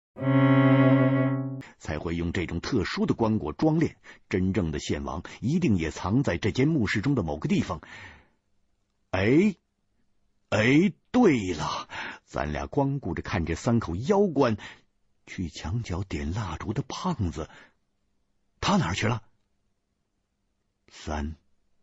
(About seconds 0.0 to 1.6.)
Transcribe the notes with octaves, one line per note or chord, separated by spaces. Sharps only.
C3 C#4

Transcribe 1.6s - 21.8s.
才会用这种特殊的棺椁装殓。真正的献王一定也藏在这间墓室中的某个地方。哎。哎，对了，咱俩光顾着看这三口妖棺，去墙角点蜡烛的胖子，他哪儿去了？三